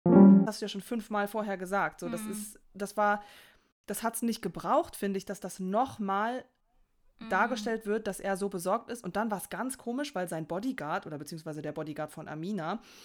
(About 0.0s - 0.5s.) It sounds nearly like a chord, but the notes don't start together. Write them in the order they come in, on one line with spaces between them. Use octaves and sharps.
F3 A#3 C#4 G3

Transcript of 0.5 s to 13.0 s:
hast du ja schon fünfmal vorher gesagt. So, das Mhm. ist, das war, das hat es nicht gebraucht, finde ich, dass das nochmal Mhm. dargestellt wird, dass er so besorgt ist. Und dann war es ganz komisch, weil sein Bodyguard oder beziehungsweise der Bodyguard von Amina